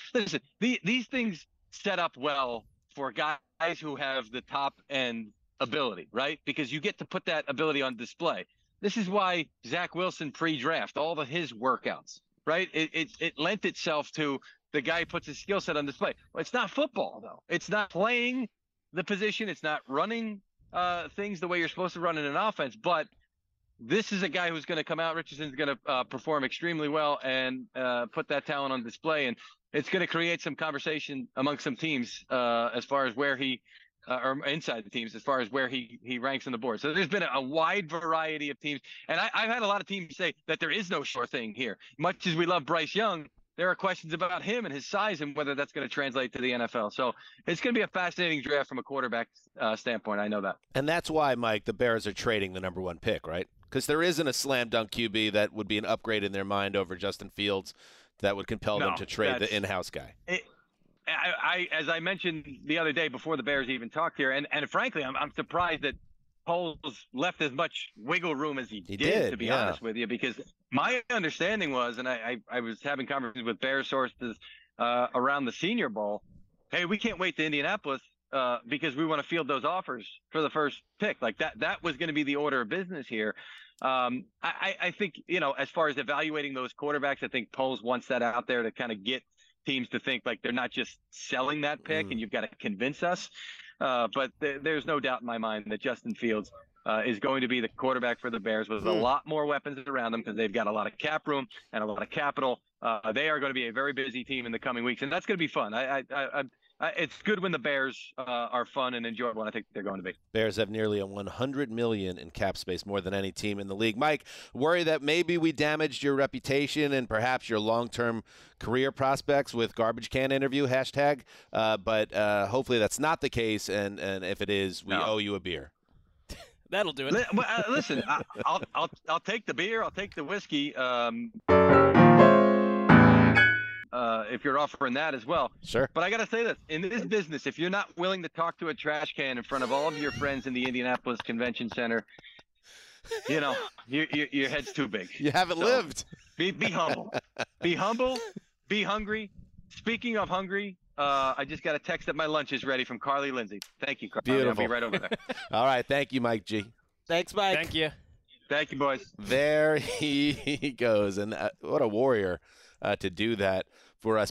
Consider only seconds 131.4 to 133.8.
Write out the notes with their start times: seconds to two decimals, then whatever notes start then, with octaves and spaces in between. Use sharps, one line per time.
131.48 F#2 A4 D5
131.69 F#1 C#4 G4 E6
131.94 A#2 D#3 F3
132.17 G#3 C4 F4 C5 C#5 E5
132.89 A1 E2 A2 E3 F#6
133.35 F#6 G#6 C#7 D#7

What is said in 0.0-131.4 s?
listen, the, these things set up well for guys who have the top end ability, right? Because you get to put that ability on display. This is why Zach Wilson pre-draft all of his workouts, right? It it, it lent itself to the guy puts his skill set on display. Well, it's not football though. It's not playing the position. It's not running uh, things the way you're supposed to run in an offense. But this is a guy who's going to come out. Richardson's going to uh, perform extremely well and uh, put that talent on display. And it's going to create some conversation among some teams uh, as far as where he uh, or inside the teams as far as where he he ranks on the board. So there's been a, a wide variety of teams, and I, I've had a lot of teams say that there is no sure thing here. Much as we love Bryce Young, there are questions about him and his size and whether that's going to translate to the NFL. So it's going to be a fascinating draft from a quarterback uh, standpoint. I know that. And that's why, Mike, the Bears are trading the number one pick, right? Because there isn't a slam dunk QB that would be an upgrade in their mind over Justin Fields that would compel them to trade the in-house guy. It, I, I, as I mentioned the other day before the Bears even talked here, and, and frankly, I'm, I'm surprised that Poles left as much wiggle room as he, He did, did, to be yeah. honest with you, because my understanding was, and I, I, I was having conversations with Bears sources uh, around the Senior Bowl. Hey, we can't wait to Indianapolis uh, because we want to field those offers for the first pick. Like that, that was going to be the order of business here. Um, I, I think you know, as far as evaluating those quarterbacks, I think Poles wants that out there to kind of get teams to think like they're not just selling that pick, and you've got to convince us. Uh, but th- there's no doubt in my mind that Justin Fields uh, is going to be the quarterback for the Bears with a Hmm. lot more weapons around them because they've got a lot of cap room and a lot of capital. Uh, they are going to be a very busy team in the coming weeks, and that's going to be fun. I, I, I, I, it's good when the Bears uh, are fun and enjoyable. And I think they're going to be. Bears have nearly a 100 million in cap space, more than any team in the league. Mike, worry that maybe we damaged your reputation and perhaps your long-term career prospects with garbage can interview hashtag. Uh, but uh, hopefully that's not the case, and and if it is, we owe you a beer. That'll do it. Well, uh, listen, I, I'll I'll I'll take the beer, I'll take the whiskey, um,